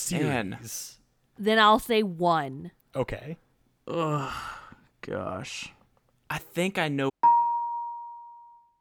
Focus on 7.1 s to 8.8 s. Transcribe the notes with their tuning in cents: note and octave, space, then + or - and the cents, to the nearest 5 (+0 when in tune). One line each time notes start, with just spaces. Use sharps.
A#5 +25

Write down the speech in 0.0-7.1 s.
man. series. then I'll say one. Okay, Ugh, Gosh. I think I know